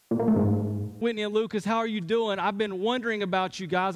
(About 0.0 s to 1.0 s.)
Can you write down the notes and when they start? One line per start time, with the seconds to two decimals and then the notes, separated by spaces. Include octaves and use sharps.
0.11 A#2
0.19 A#3
0.28 A3
0.36 G#2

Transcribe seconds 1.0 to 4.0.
Whitney, and Lucas, how are you doing? I've been wondering about you guys.